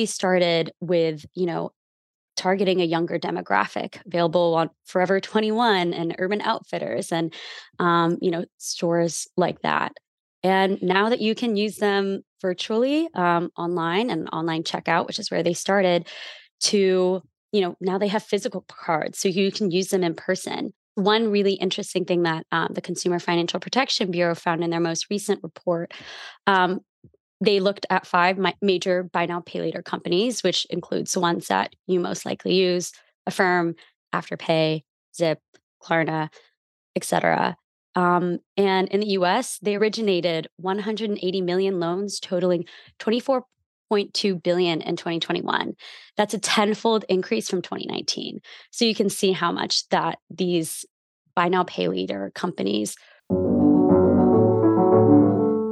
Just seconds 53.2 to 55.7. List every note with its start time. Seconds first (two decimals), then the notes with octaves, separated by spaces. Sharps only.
53.30 F#2
53.44 G1
53.59 D3
53.74 F#3
53.89 F#2
54.03 G1
54.17 F#3
54.33 A2
54.47 A3
54.63 E4
54.77 F#3
54.92 A2
55.06 D3
55.21 G2
55.35 A3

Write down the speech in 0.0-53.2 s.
started with, you know, targeting a younger demographic available on forever 21 and urban outfitters and um, you know stores like that and now that you can use them virtually um, online and online checkout which is where they started to you know now they have physical cards so you can use them in person one really interesting thing that um, the consumer financial protection bureau found in their most recent report um, they looked at five major buy now pay later companies, which includes the ones that you most likely use: Affirm, Afterpay, Zip, Klarna, etc. Um, and in the U.S., they originated 180 million loans, totaling 24.2 billion in 2021. That's a tenfold increase from 2019. So you can see how much that these buy now pay later companies